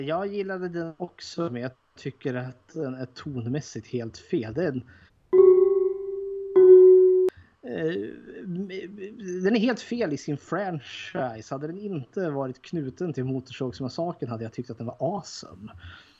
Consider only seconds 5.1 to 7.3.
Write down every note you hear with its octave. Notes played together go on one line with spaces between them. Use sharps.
F#4
G4
F#4